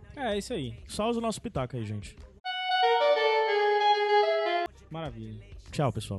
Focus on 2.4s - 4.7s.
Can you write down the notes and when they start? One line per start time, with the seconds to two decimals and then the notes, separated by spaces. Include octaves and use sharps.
2.46 F#5
2.71 F#5
2.83 A#4
3.01 D5
3.17 A4
3.48 G#4
3.80 G#5
3.94 G#4
4.09 G#4
4.23 E5
4.46 F4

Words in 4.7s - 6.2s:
Maravilha. Tchau, pessoal.